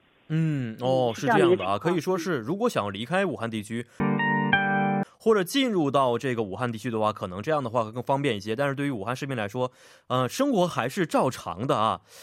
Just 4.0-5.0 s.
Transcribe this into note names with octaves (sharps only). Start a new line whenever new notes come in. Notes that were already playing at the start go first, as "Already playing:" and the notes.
Already playing: D3 G3 A#3
A#5
D3 G3 A#3 G5